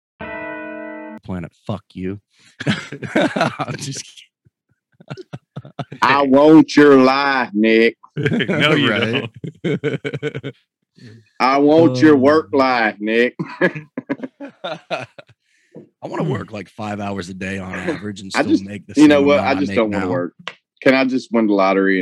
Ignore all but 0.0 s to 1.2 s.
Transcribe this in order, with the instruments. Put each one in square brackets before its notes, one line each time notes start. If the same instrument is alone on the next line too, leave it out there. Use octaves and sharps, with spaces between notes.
[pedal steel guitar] A3 D#4 B4 E5